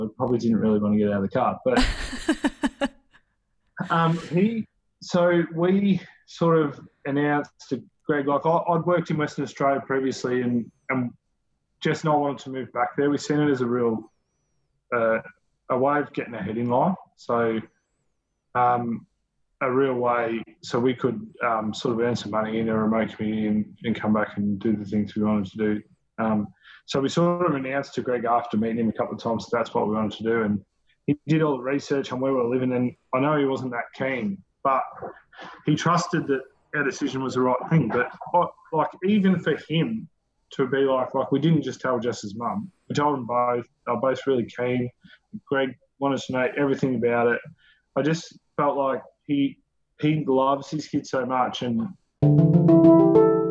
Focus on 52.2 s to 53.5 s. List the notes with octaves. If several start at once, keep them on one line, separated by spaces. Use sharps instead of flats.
D3
E3
F3
E4
E4
G4
A4